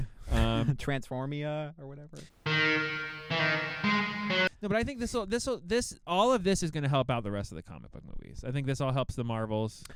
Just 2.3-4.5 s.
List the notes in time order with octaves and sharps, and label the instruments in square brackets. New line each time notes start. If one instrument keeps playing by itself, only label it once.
[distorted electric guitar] D#3
E3
D#3
G#3
F#3